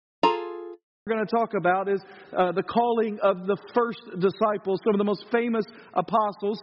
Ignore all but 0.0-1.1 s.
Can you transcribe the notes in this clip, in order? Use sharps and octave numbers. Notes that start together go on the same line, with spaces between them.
F4 G#4 A4 A#5